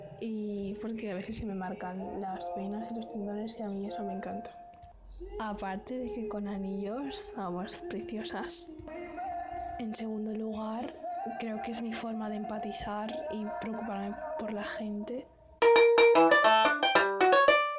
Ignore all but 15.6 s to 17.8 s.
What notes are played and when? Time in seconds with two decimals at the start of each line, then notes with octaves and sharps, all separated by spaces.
15.62 A#4
15.76 A#4
15.98 A#4
16.15 E3
16.31 D5
16.44 A3
16.65 D4
16.83 G5
16.95 G3
17.21 F#4
17.32 C#5
17.48 D5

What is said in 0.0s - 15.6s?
y porque a veces se me marcan las venas y los tendones y a mí eso me encanta Aparte de que con anillos somos preciosas. En segundo lugar, creo que es mi forma de empatizar y preocuparme por la gente